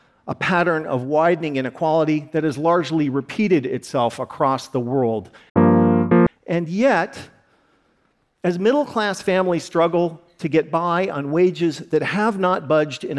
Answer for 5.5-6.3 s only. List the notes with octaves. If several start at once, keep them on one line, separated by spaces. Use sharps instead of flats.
G2 F3 A#3
F3 A#3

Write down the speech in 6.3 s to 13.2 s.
And yet, as middle class families struggle to get by on wages that have not budged in